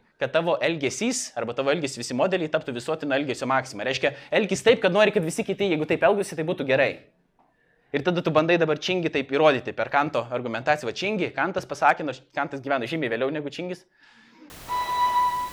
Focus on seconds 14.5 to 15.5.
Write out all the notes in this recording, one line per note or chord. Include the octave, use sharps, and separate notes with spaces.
B5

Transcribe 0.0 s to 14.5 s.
kad tavo elgesys arba tavo elgesys visi modeliai taptų visuotino elgesio maksima. Reiškia, elgis taip, kad nori, kad visi kiti, jeigu taip elgiasi, tai būtų gerai. Ir tada tu bandai dabar čingi taip įrodyti per kanto argumentaciją. Va čingi, kantas pasakė, nors kantas gyveno žymiai vėliau negu čingis.